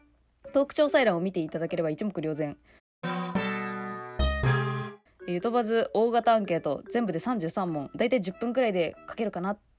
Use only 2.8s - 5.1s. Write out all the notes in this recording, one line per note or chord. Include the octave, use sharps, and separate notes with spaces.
F3 B3
B2 G3 A4
C#2 D#5
C3 G#3 G4 G#4